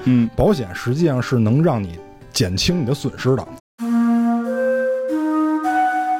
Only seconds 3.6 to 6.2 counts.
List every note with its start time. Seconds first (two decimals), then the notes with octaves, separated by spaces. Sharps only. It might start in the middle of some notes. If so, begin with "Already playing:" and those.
3.80 A#3
4.46 C5
5.10 D#4
5.64 F#5